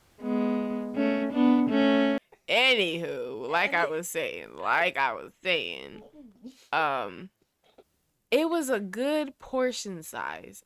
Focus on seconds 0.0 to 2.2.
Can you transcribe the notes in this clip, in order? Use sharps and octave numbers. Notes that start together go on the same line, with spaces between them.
G#3 B3
A3 C#4
B3 D4
A3 C#4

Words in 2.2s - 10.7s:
anywho, like I was saying, like I was saying, um, it was a good portion size.